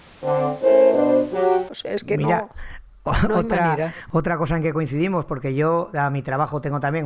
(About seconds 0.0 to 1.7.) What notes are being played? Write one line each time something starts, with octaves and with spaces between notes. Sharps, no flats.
D3 C4
A3 C#4 E4 A#4 C5
B2 D4 C5
F#3 G4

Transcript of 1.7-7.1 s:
O sea, es que Mira, no, no otra, otra cosa en que coincidimos, porque yo a mi trabajo tengo también